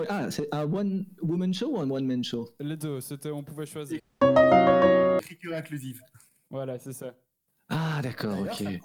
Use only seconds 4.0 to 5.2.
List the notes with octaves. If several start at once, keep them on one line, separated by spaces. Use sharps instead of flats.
C3 C#5
D#5
F#3 F5
C#5
F#3 C#5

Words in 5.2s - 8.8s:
Écriture inclusive. Voilà, c'est ça. Ah, d'accord, ok.